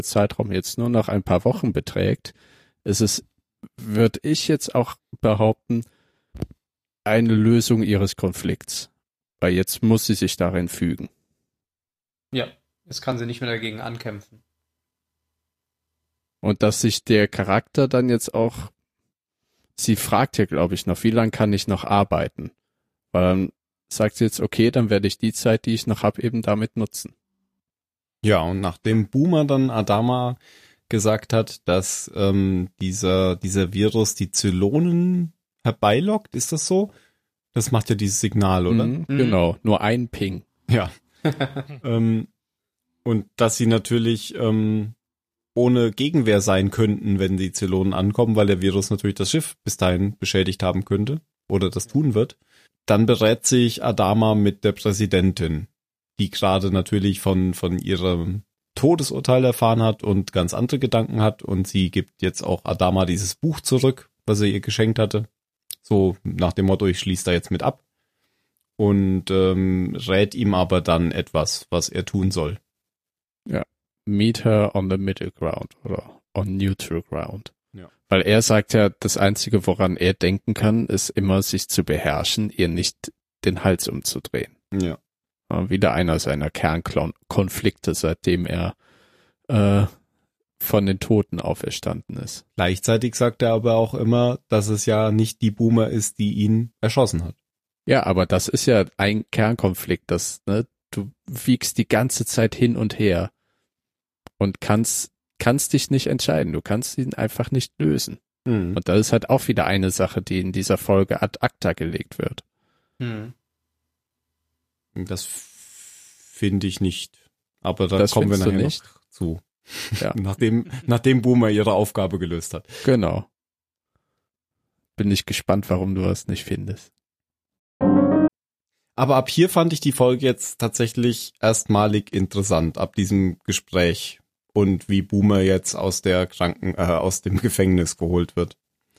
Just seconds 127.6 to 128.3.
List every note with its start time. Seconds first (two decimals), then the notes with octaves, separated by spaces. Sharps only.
127.81 G1 G2 D3 F#3 C4
127.96 C#4
128.11 D#4